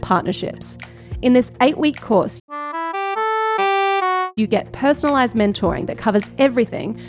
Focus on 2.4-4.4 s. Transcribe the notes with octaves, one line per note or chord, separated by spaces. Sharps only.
D4
E4
G4
A4
G4
F#4